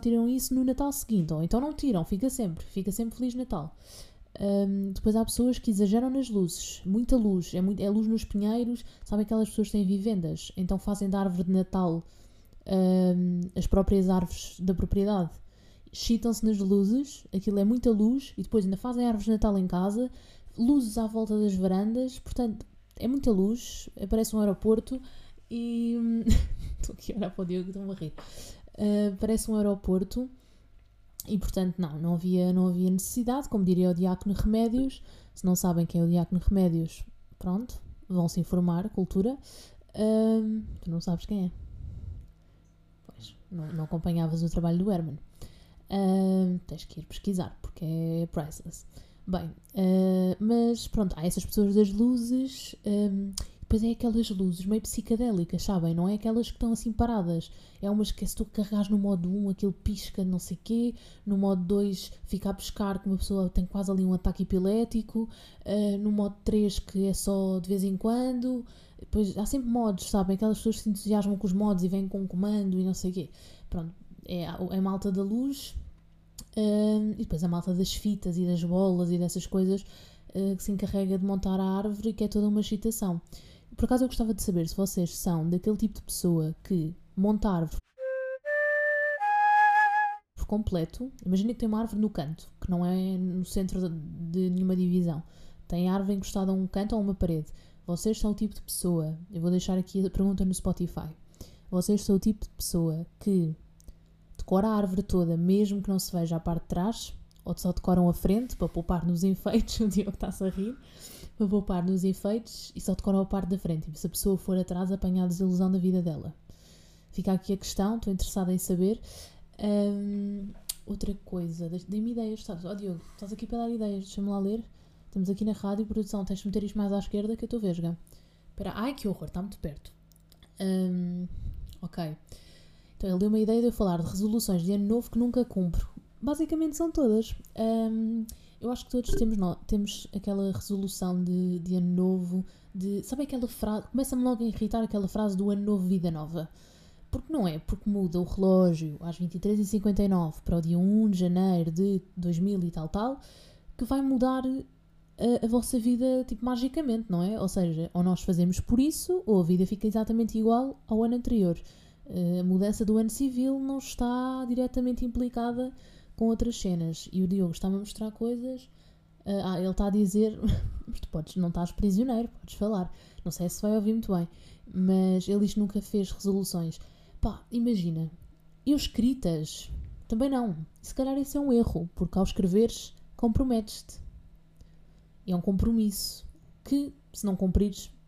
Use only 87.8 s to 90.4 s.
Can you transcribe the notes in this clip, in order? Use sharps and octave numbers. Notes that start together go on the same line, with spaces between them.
C5
D5
G#5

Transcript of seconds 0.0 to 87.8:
tiram isso no Natal seguinte. Ou então não tiram, fica sempre. Fica sempre Feliz Natal. Um, depois há pessoas que exageram nas luzes. Muita luz. É, muito, é luz nos pinheiros. Sabem aquelas pessoas que têm vivendas? Então fazem da árvore de Natal um, as próprias árvores da propriedade. Chitam-se nas luzes. Aquilo é muita luz. E depois ainda fazem árvores de Natal em casa. Luzes à volta das varandas. Portanto, é muita luz, parece um aeroporto e. Estou aqui a olhar para o Diogo, estou a rir. Uh, parece um aeroporto e, portanto, não, não havia, não havia necessidade, como diria o Diácono Remédios. Se não sabem quem é o Diácono Remédios, pronto, vão se informar, cultura. Uh, tu não sabes quem é. Pois, não, não acompanhavas o trabalho do Herman. Uh, tens que ir pesquisar, porque é priceless. Bem, uh, mas pronto, há essas pessoas das luzes, um, depois é aquelas luzes meio psicadélicas, sabem? Não é aquelas que estão assim paradas. É umas que se tu carregas no modo 1, aquilo pisca não sei quê, no modo 2 fica a pescar que uma pessoa tem quase ali um ataque epilético, uh, no modo 3 que é só de vez em quando. Depois há sempre modos, sabem? Aquelas pessoas que se entusiasmam com os modos e vêm com um comando e não sei quê. Pronto, é, é a malta da luz Uh, e depois a malta das fitas e das bolas e dessas coisas uh, que se encarrega de montar a árvore, que é toda uma excitação. Por acaso eu gostava de saber se vocês são daquele tipo de pessoa que monta a árvore